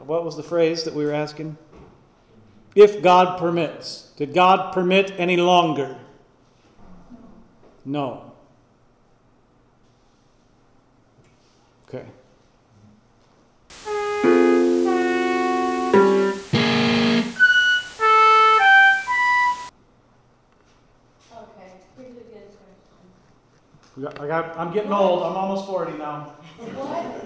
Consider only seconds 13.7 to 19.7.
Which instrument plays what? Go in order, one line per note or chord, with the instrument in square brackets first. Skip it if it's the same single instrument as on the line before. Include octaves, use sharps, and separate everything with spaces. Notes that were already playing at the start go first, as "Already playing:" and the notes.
[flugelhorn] G#4
[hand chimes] C4 F4 A4
[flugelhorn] F#4
[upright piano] G3 [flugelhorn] C#4
[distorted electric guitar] A#3 G#4
[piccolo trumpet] F#6
A4
G5
B5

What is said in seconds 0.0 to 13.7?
what was the phrase that we were asking? If God permits. Did God permit any longer? No. Okay.